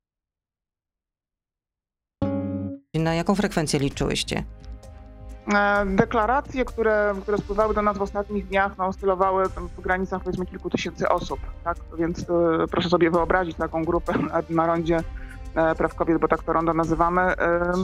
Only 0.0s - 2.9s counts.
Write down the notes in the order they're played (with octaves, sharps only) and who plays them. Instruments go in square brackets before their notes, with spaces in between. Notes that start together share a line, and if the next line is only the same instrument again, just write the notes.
[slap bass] G2 G#3 [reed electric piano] C#4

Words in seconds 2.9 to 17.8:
Na jaką frekwencję liczyłyście? E, deklaracje, które, które spływały do nas w ostatnich dniach, no, oscylowały w granicach powiedzmy kilku tysięcy osób, tak? Więc e, proszę sobie wyobrazić taką grupę na, rondzie e, praw kobiet, bo tak to rondo nazywamy,